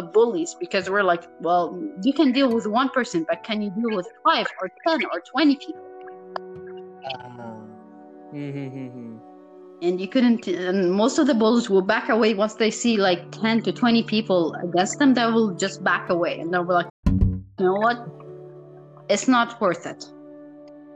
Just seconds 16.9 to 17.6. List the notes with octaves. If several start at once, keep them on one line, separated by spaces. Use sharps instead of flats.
F#2
F#2